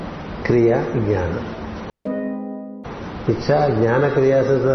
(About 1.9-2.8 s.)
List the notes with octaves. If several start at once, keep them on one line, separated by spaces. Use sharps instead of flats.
G#3 C4 B4 D#5